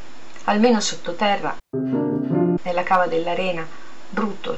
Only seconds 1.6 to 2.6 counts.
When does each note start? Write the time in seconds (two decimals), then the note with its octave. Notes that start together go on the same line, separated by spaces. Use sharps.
1.73 C3
1.92 A#3 D4
2.11 C3
2.30 F3 D4 F4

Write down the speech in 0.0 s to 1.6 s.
Almeno sottoterra